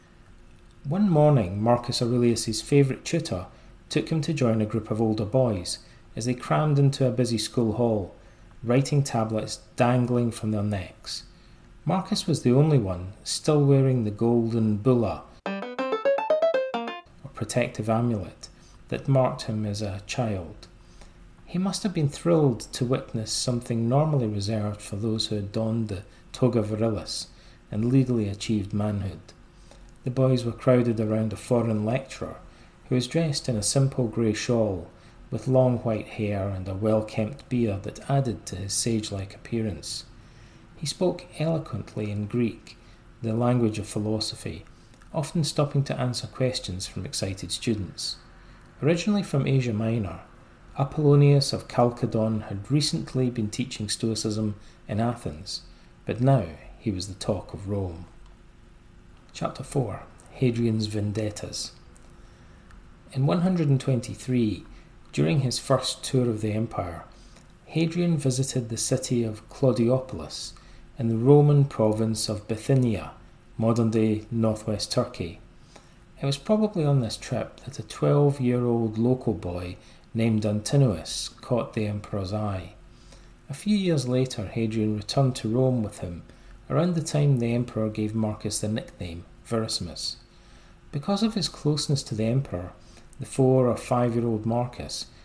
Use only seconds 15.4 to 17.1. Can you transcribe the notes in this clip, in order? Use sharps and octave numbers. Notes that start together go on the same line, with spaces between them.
G3
B3
C4
A4
C#5
A5
D#5
E5
C5
A#3
F4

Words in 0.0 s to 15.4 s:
One morning, Marcus Aurelius's favourite tutor took him to join a group of older boys as they crammed into a busy school hall, writing tablets dangling from their necks. Marcus was the only one still wearing the golden bulla,